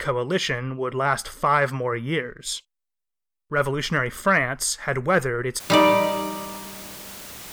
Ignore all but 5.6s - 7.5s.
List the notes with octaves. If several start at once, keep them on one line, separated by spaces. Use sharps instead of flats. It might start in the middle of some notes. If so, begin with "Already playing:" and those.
G3 D#4 D5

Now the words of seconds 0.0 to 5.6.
Coalition would last five more years. Revolutionary France had weathered its